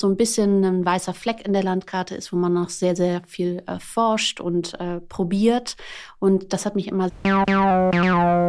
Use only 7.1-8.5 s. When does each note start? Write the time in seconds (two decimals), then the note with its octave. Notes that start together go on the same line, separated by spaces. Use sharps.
7.25 G3
7.48 G3
7.70 F#3
7.93 F3
8.03 F#3
8.13 F3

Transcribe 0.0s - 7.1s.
so ein bisschen ein weißer Fleck in der Landkarte ist, wo man noch sehr, sehr viel äh, forscht und äh, probiert. Und das hat mich immer